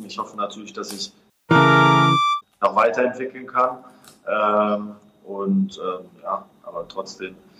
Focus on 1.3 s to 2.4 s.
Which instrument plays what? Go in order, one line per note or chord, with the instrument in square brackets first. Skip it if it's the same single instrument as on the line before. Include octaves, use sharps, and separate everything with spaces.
[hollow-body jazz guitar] C#3 E3 [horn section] A3 G#4 A#4 [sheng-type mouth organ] D6